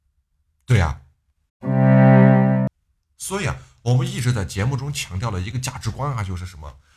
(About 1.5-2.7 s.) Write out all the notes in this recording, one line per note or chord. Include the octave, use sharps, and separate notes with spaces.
C3 G3